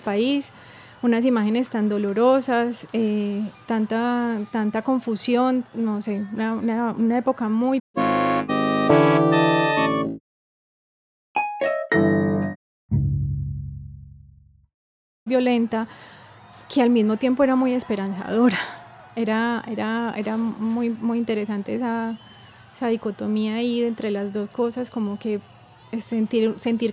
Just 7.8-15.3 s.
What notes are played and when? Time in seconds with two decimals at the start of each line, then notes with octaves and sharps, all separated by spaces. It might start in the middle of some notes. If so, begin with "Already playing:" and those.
7.96 G#1 G#2 F4 C#5
8.48 G#1 G4 D#5
8.89 D3 E3 C#4 E4
9.32 D#5 A5
9.77 A1 D5 C#6
11.36 G#5
11.61 C#5 D#5 E5
11.92 G1 E3 A4 A#6
12.91 F#1 C#2 G#2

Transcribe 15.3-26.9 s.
violenta que al mismo tiempo era muy esperanzadora era, era, era muy, muy interesante esa, esa dicotomía ahí entre las dos cosas, como que sentir, sentir